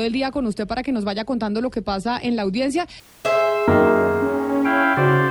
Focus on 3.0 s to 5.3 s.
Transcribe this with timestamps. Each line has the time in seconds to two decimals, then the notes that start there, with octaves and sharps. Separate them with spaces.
3.25 G#4 C5 E5
3.68 F#2 D#3 A#3
4.22 C#4
4.65 E4 F5 G5
4.97 C#3 F#4 C5 D5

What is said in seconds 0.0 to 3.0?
el día con usted para que nos vaya contando lo que pasa en la audiencia.